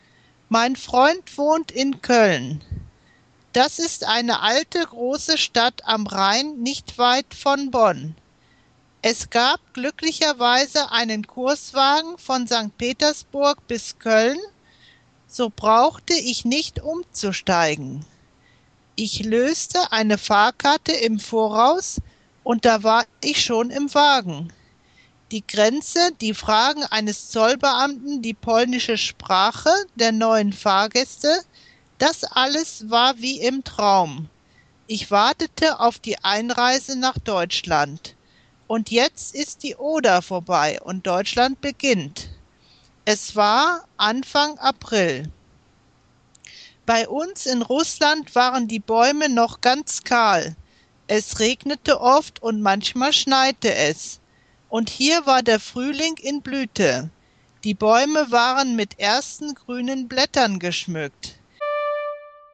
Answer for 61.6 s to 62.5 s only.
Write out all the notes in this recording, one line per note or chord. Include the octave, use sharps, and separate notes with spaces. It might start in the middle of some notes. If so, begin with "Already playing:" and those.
Already playing: D5